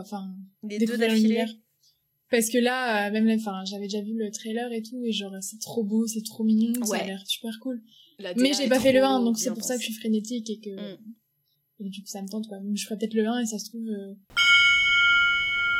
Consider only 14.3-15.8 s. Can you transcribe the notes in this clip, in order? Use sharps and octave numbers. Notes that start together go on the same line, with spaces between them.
F6 C#7 F#7 G7